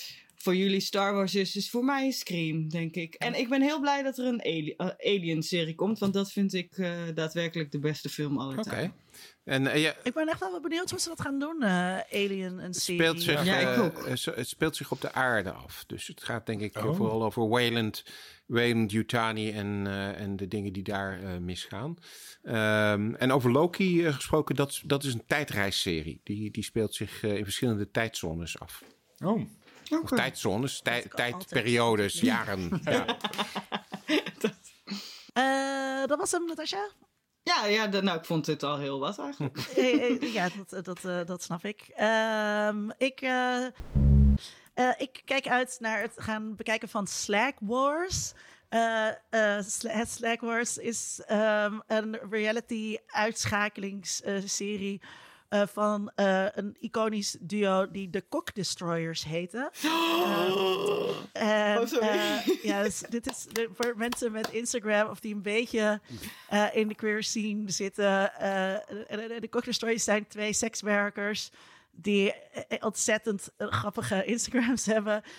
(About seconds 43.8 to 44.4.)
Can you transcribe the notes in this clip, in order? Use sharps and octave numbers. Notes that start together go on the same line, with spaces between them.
C#2